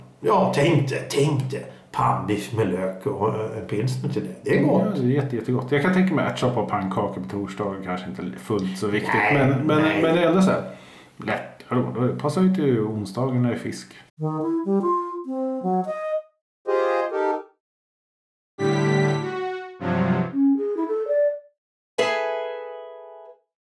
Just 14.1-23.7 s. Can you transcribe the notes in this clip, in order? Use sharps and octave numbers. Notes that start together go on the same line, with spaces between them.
D#3
E4
G3
F4
C4
F#3
D#5
F4 G4 G#4 C5 D#5
D#4 G4 A4 A#4
A2 D3 G3 G4 B6
F#4
G2 C3 F3 F#3
C#4
G#4
E4
A4
D5
G#4 A4 B4 E5 G#5